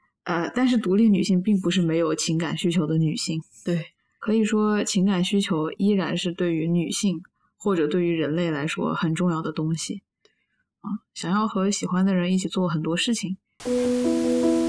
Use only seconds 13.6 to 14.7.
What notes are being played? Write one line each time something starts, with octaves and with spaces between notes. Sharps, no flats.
B3
B3
E4
B3
E4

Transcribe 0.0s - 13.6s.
呃，但是独立女性并不是没有情感需求的女性，对，可以说情感需求依然是对于女性或者对于人类来说很重要的东西。啊，想要和喜欢的人一起做很多事情，